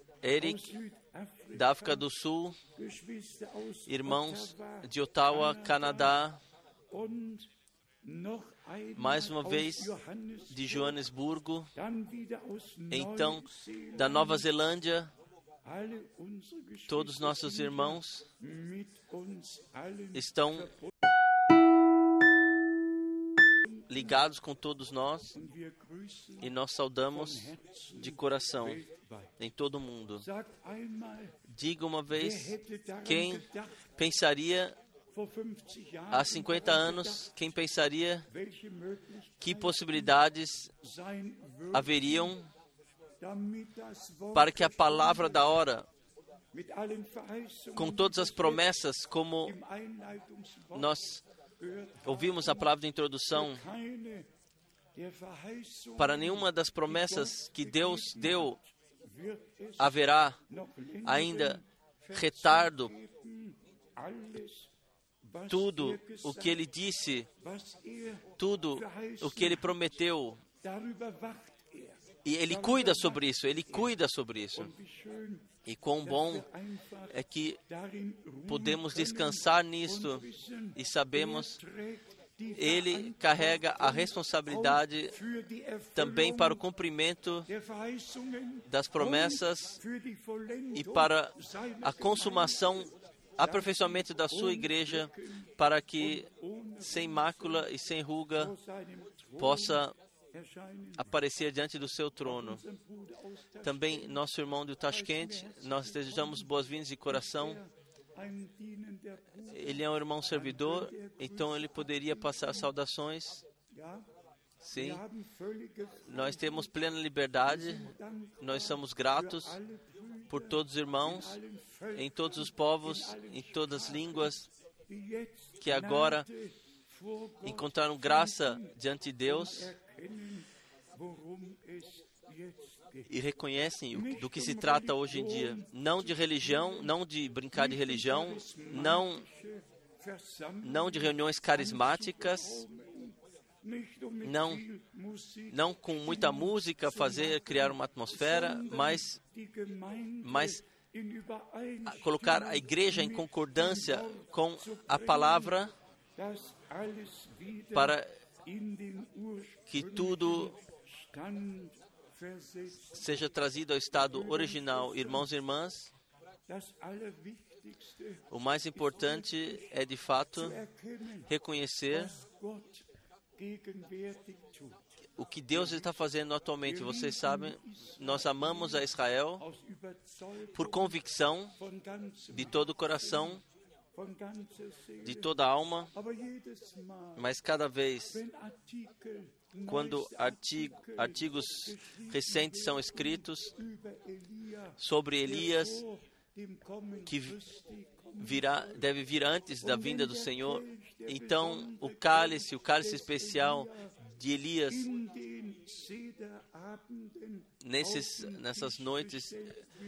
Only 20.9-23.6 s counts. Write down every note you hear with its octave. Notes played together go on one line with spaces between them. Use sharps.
F#5
E4
A6
A6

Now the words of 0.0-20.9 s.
Eric da África do Sul, irmãos de Ottawa, Canadá, mais uma vez de Joanesburgo, então da Nova Zelândia, todos nossos irmãos estão